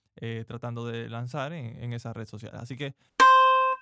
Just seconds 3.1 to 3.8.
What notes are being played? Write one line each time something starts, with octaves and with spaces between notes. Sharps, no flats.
C5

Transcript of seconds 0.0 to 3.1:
eh, tratando de lanzar en, en esa red social. Así que